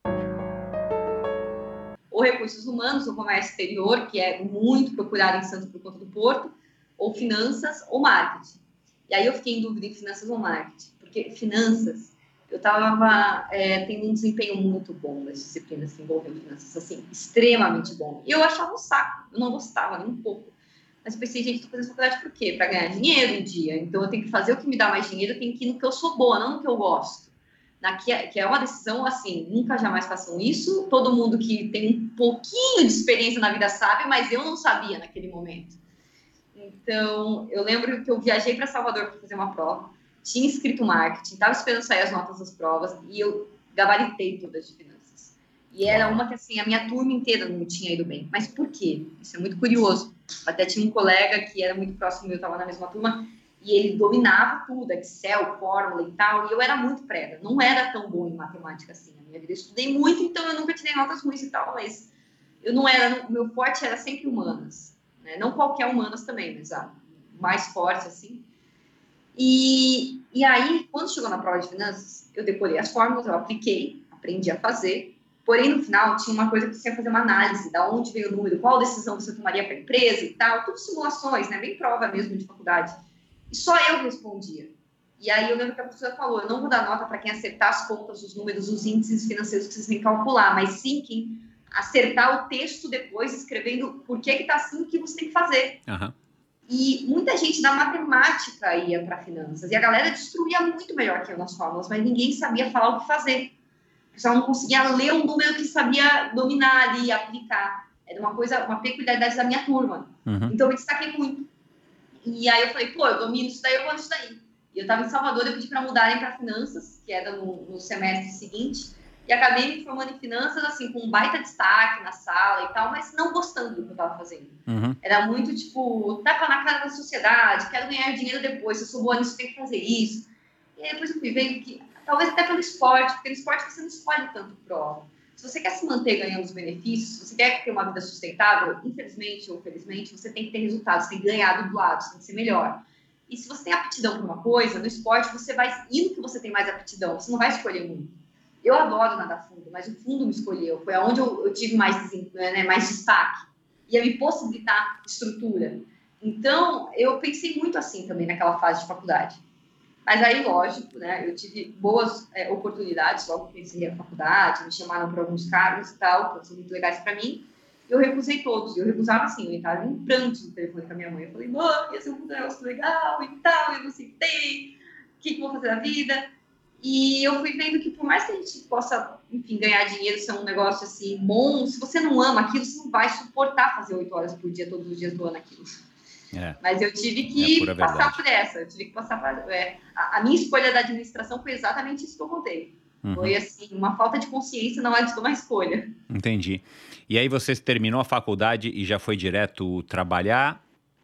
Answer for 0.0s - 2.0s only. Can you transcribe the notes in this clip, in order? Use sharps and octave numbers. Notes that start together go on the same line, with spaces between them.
G#1 G#2 F#3 C#5
C#5
D#5
A4
A4
C#5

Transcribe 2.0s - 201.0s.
Ou recursos humanos, ou comércio exterior, que é muito procurado em Santos por conta do Porto, ou finanças, ou marketing. E aí eu fiquei em dúvida em finanças ou marketing, porque finanças, eu estava é, tendo um desempenho muito bom nas disciplinas que envolviam finanças, assim, extremamente bom. E eu achava um saco, eu não gostava nem um pouco. Mas eu pensei, gente, estou fazendo faculdade por quê? Para ganhar dinheiro um dia. Então eu tenho que fazer o que me dá mais dinheiro, eu tenho que ir no que eu sou boa, não no que eu gosto. Na que, é, que é uma decisão assim, nunca jamais façam isso. Todo mundo que tem um pouquinho de experiência na vida sabe, mas eu não sabia naquele momento. Então, eu lembro que eu viajei para Salvador para fazer uma prova, tinha escrito marketing, estava esperando sair as notas das provas e eu gabaritei todas de finanças. E era uma que, assim, a minha turma inteira não tinha ido bem. Mas por quê? Isso é muito curioso. Até tinha um colega que era muito próximo meu, estava na mesma turma, e ele dominava tudo, Excel, fórmula e tal, e eu era muito prega. Não era tão bom em matemática assim. Na minha vida eu estudei muito, então eu nunca tirei notas ruins e tal, mas eu não era, o meu forte era sempre humanas. Né? Não qualquer humanas também, mas a mais forte, assim. E, e aí, quando chegou na prova de finanças, eu decorei as fórmulas, eu apliquei, aprendi a fazer, porém, no final, tinha uma coisa que você ia fazer uma análise, da onde veio o número, qual decisão você tomaria para a empresa e tal, tudo simulações, né, bem prova mesmo de faculdade. E só eu respondia. E aí eu lembro que a professora falou, eu não vou dar nota para quem acertar as contas, os números, os índices financeiros que vocês têm que calcular, mas sim quem acertar o texto depois, escrevendo por que está assim, o que você tem que fazer. Aham. E muita gente da matemática ia para finanças. E a galera destruía muito melhor que eu nas fórmulas, mas ninguém sabia falar o que fazer. Pessoal não conseguia ler um número que sabia dominar ali, aplicar. Era uma coisa, uma peculiaridade da minha turma. Uhum. Então eu me destaquei muito. E aí eu falei, pô, eu domino isso daí, eu vou nisso daí. E eu estava em Salvador, eu pedi para mudarem para finanças, que era no, no semestre seguinte. E acabei me formando em finanças, assim, com um baita destaque na sala e tal, mas não gostando do que eu estava fazendo. Uhum. Era muito, tipo, tapa na cara da sociedade, quero ganhar dinheiro depois, se eu sou boa nisso, tenho que fazer isso. E aí depois eu fui vendo que, talvez até pelo esporte, porque no esporte você não escolhe tanto prova. Se você quer se manter ganhando os benefícios, se você quer ter uma vida sustentável, infelizmente ou felizmente, você tem que ter resultados, tem que ganhar do lado, você tem que ser melhor. E se você tem aptidão para uma coisa, no esporte você vai indo que você tem mais aptidão, você não vai escolher muito. Eu adoro nadar fundo, mas o fundo me escolheu. Foi onde eu, eu tive mais, né, mais destaque. Ia me possibilitar estrutura. Então, eu pensei muito assim também naquela fase de faculdade. Mas aí, lógico, né, eu tive boas é, oportunidades logo que pensei na faculdade, me chamaram para alguns cargos e tal, que são muito legais para mim. Eu recusei todos. Eu recusava assim, eu entrava em prantos no telefone com a minha mãe. Eu falei, mãe, ia ser um negócio legal e tal, eu não aceitei. O que, que eu vou fazer da vida? E eu fui vendo que por mais que a gente possa, enfim, ganhar dinheiro, ser um negócio assim bom, se você não ama aquilo, você não vai suportar fazer oito horas por dia, todos os dias do ano aquilo. É. Mas eu tive que É passar por essa, eu tive que passar por é, a, a minha escolha da administração foi exatamente isso que eu contei. Uhum. Foi assim, uma falta de consciência na hora de tomar escolha. Entendi. E aí você terminou a faculdade e já foi direto trabalhar?